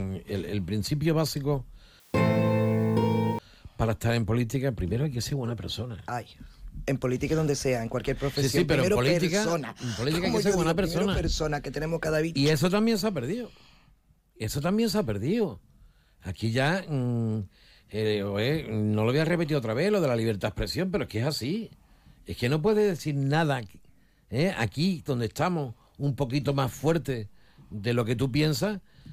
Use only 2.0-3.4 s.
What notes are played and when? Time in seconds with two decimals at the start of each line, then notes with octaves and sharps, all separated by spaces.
2.14 A2 E3 A3 C5
2.97 A#4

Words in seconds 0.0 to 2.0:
el, el principio básico